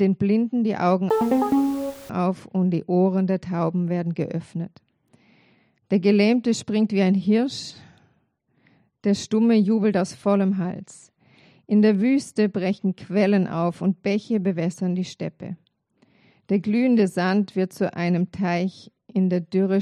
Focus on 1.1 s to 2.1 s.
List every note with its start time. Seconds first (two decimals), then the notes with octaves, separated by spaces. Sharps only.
1.11 A4
1.21 A#3
1.31 C4
1.42 G#4
1.52 C#4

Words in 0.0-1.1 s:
den Blinden die Augen